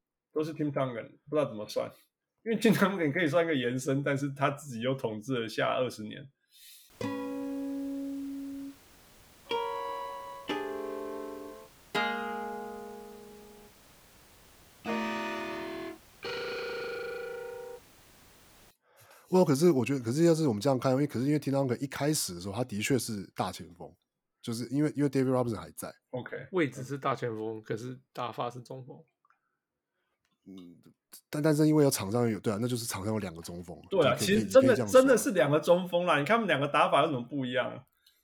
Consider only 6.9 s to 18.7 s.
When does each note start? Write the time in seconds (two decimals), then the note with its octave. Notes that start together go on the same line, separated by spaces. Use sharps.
7.01 C#4 B4
9.51 A#4 C#5 B5
10.49 A3 D4 G4 G#4 C5
11.95 G#3 A#3 G#4
14.86 A3 E4 F#4 A#4 D5 D#5 A#5 D#6
16.25 G4 A#4 B4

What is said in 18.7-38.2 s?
我可是我觉得，可是要是我们这样看，因为可是因为 Tim Duncan 一开始的时候，他的确是大前锋，就是因为因为 David Robinson 还在，OK，位置是大前锋，可是打法是中锋。嗯，但但是因为有场上有对啊，那就是场上有两个中锋。对啊，其实真的真的是两个中锋啦。你看他们两个打法有什么不一样？